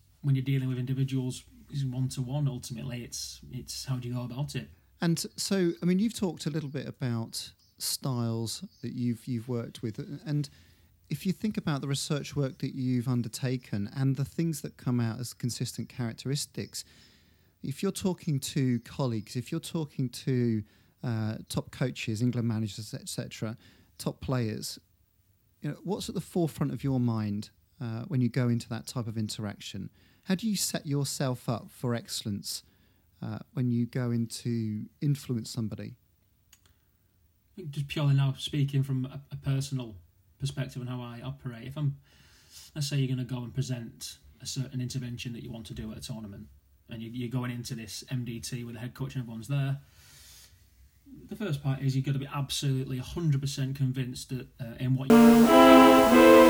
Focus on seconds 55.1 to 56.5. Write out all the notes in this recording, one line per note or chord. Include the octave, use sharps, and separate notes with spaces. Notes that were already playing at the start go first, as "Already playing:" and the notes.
Already playing: D3 A#3
C4 E4 G#4
B3 E4 A4 C5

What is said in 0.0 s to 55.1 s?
when you're dealing with individuals one to one, ultimately, it's it's how do you go about it. And so, I mean, you've talked a little bit about styles that you've you've worked with, and if you think about the research work that you've undertaken and the things that come out as consistent characteristics, if you're talking to colleagues, if you're talking to uh, top coaches, England managers, etc., top players, you know, what's at the forefront of your mind uh, when you go into that type of interaction? How do you set yourself up for excellence uh, when you go into influence somebody? just purely now speaking from a, a personal perspective on how I operate. If I'm, let's say, you're going to go and present a certain intervention that you want to do at a tournament, and you, are going into this MDT with the head coach and everyone's there. The first part is you've got to be absolutely 100% convinced that, uh, in what